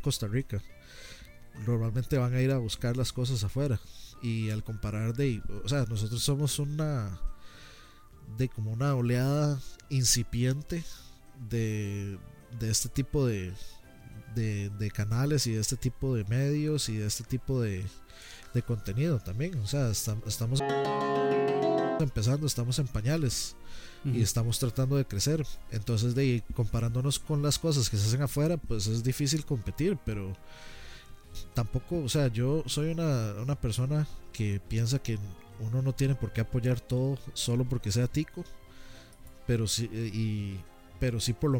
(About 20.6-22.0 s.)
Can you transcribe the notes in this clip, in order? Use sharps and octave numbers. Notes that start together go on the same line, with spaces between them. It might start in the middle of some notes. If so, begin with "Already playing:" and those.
Already playing: C#3 G#4
C#4
G#3
C#3
C4
F#3
F#3
E4
C4